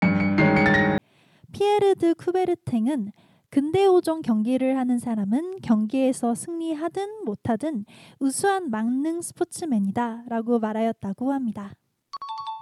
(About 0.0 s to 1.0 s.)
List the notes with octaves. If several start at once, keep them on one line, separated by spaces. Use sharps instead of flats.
G2 C#7
C#7
D#3 G#3 C#4 C7
C#7
A6
A#6